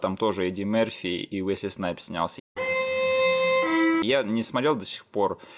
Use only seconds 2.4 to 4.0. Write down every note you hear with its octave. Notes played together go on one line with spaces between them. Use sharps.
C5
E4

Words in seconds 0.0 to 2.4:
Там тоже Эдди Мерфи и Уэсли Снайпс снялся.